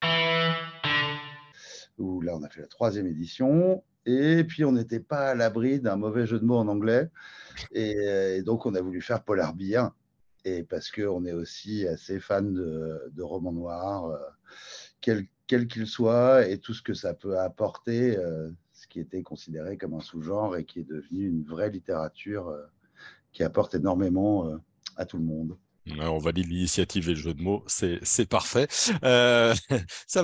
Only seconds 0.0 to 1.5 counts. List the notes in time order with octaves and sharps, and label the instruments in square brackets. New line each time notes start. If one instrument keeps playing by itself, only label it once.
[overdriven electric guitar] E3
D3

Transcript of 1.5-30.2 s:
où là, on a fait la troisième édition. Et puis, on n'était pas à l'abri d'un mauvais jeu de mots en anglais. Et, donc, on a voulu faire Polar Beer. Et parce qu'on est aussi assez fan de, romans noirs, quel qu'il soit, et tout ce que ça peut apporter, euh, ce qui était considéré comme un sous-genre et qui est devenu une vraie littérature euh, qui apporte énormément euh, à tout le monde. On valide l'initiative et le jeu de mots, c'est parfait. ça